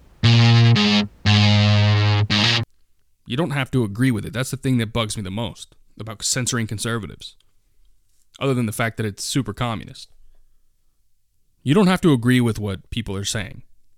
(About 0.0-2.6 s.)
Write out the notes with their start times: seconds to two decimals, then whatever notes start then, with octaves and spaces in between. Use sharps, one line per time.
0.24 A#2
0.76 G#2
1.27 G#2
2.31 G#2
2.44 A#2